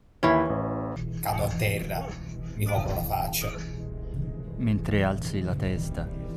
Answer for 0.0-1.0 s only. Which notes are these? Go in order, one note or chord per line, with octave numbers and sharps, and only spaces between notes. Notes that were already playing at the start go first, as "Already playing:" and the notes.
D#2 E3 C#4 E4 B5
A1